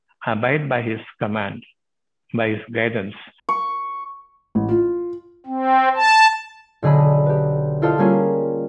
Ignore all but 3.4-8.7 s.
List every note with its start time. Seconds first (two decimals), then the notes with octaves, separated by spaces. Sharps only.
3.49 C#6
4.55 A1
4.69 F4
5.46 C4
5.96 A5
6.82 B1 D3 G#4 D#5 B5
7.26 G4 B4
7.82 E4 F4 A4 C5 D#5 F5
7.98 G3 A#3 C#4 F4 G#4